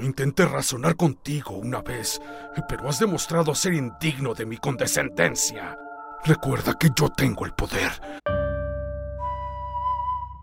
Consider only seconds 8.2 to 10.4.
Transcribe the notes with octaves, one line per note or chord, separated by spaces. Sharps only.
C2 F#2 D5 G6
B5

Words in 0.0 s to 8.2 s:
intenté razonar contigo una vez, pero has demostrado ser indigno de mi condescendencia. Recuerda que yo tengo el poder.